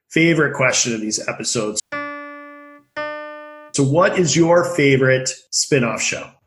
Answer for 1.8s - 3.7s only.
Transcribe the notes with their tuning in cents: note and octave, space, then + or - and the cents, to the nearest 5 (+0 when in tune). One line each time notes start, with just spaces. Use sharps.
D4 -25
D4 +35